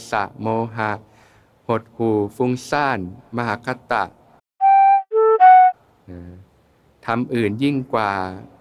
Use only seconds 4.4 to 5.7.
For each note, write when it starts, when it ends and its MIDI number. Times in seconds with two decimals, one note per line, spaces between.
4.61 4.96 79
5.13 5.36 69
5.40 5.67 78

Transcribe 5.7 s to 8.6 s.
นะทำอื่นยิ่งกว่า